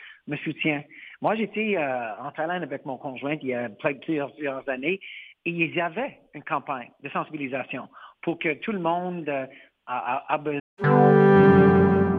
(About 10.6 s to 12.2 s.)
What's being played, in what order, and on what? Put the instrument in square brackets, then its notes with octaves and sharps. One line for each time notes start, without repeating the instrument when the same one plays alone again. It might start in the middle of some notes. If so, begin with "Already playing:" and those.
[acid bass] D3 [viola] G3 [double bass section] B3
[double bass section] F1 F#2